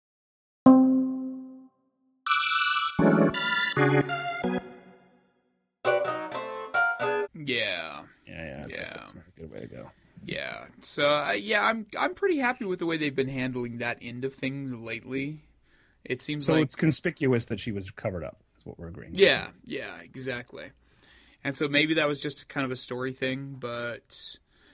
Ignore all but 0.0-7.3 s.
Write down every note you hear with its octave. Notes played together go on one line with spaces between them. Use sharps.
C4
D6 E6 F#6
E3 F#3 G#3 A3 C#4 D4
B5 F6 A6
C#3 D4 F#4 G#4
F5
F#3 B3 G#5
C4 F#4 B4 D5
F#3 D#4
A3 C4
A#4 F5 F#5
B3 D4 G#4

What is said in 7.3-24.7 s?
yeah. Yeah, yeah, Yeah. That's not a good way to go. Yeah. So uh, yeah, I'm I'm pretty happy with the way they've been handling that end of things lately. It seems So like it's conspicuous that she was covered up. Is what we're agreeing. yeah, yeah, exactly. And so maybe that was just kind of a story thing, but